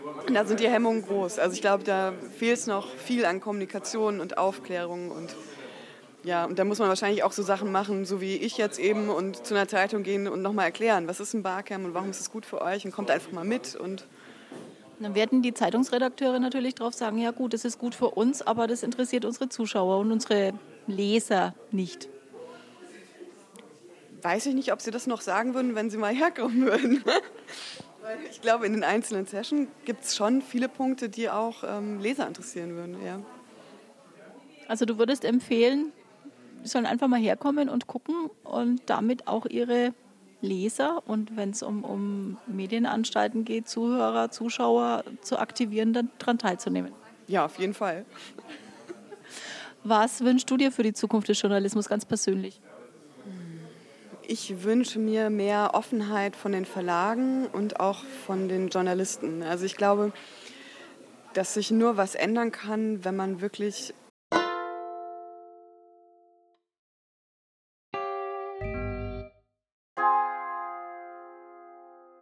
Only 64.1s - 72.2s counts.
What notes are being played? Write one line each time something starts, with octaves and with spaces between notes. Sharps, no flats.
F4 A4 B4 F5
G4 C#5 F5 D6
G#1 A3 D#5 B6 D7
G#1 G2 B3
C4 F4 G#4 G#5